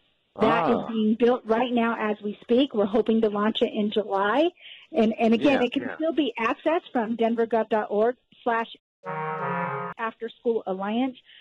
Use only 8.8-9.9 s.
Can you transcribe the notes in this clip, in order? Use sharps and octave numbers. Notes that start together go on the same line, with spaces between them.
D#3 F#3
C#3 F3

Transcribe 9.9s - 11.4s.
after school alliance,